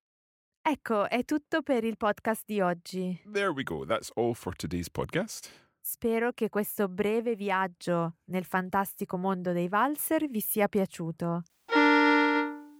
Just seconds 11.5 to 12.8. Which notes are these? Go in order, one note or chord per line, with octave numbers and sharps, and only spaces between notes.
D4 A#4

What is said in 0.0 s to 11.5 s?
Ecco, è tutto per il podcast di oggi. There we go. That's all for today's podcast. Spero che questo breve viaggio nel fantastico mondo dei valser vi sia piaciuto.